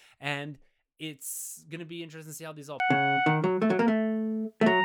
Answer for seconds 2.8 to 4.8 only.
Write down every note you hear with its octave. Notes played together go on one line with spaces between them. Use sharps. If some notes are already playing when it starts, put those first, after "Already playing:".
Already playing: F#5
C#3
D#3
F#3
A3
F#3
A#3
A3
A3
F#3 A#5